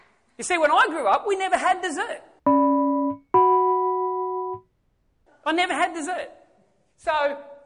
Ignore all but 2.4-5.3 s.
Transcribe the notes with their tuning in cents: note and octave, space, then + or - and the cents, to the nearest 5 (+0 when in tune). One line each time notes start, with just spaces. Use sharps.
C#4 +0 D5 +0 B5 +0
F#4 +0 F#5 +0 B5 +0